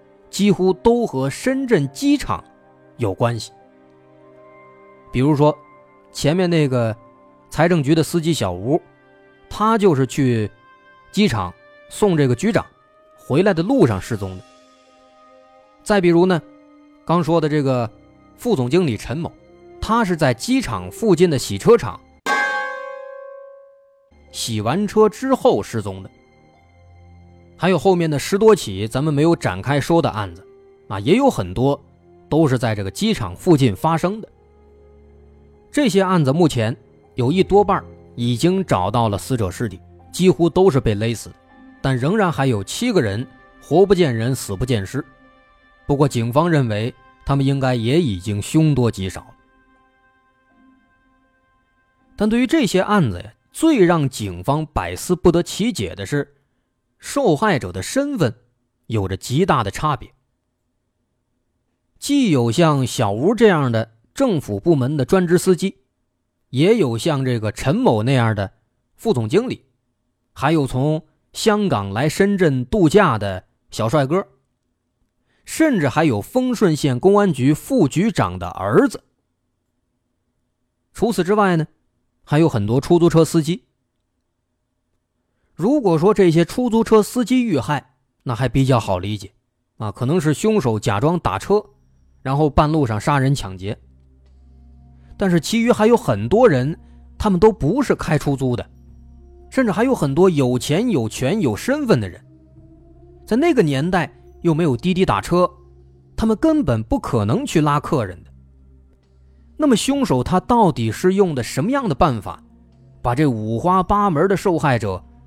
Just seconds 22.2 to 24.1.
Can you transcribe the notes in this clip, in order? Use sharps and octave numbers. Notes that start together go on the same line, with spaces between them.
C5 C#5 D#5 G#5